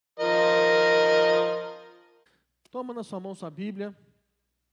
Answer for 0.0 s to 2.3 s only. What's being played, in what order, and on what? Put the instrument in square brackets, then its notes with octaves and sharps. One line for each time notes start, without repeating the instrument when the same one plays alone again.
[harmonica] F3 A#4 D#5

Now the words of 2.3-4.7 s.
Toma na sua mão sua Bíblia,